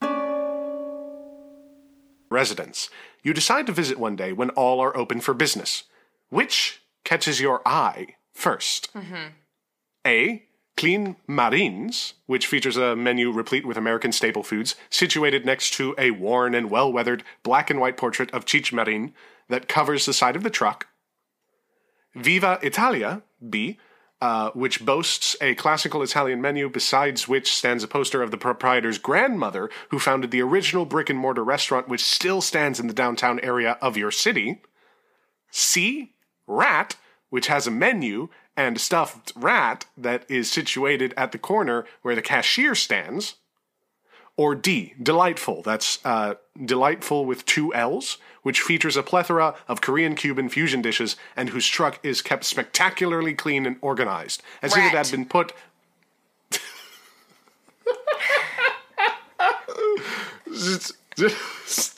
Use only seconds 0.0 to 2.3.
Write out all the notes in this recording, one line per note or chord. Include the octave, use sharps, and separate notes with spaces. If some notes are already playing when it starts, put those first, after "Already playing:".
C#4 D4 D5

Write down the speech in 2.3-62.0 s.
residence. You decide to visit one day when all are open for business. Which catches your eye 1st mm-hmm. A. Clean Marines, which features a menu replete with American staple foods, situated next to a worn and well weathered black and white portrait of Cheech Marin that covers the side of the truck. Viva Italia, B, uh, which boasts a classical Italian menu, besides which stands a poster of the proprietor's grandmother, who founded the original brick and mortar restaurant, which still stands in the downtown area of your city. C, Rat, which has a menu and a stuffed rat that is situated at the corner where the cashier stands. Or D, Delightful, that's uh, Delightful with two L's, which features a plethora of Korean Cuban fusion dishes and whose truck is kept spectacularly clean and organized, as if it had been put. just, just,